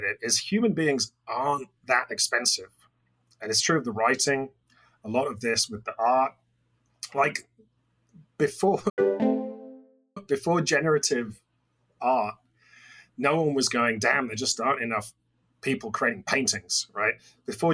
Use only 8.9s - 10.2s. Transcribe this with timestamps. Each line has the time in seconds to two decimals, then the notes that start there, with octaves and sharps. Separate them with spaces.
8.98 G#3 D4 G4 B4
9.20 A3 C4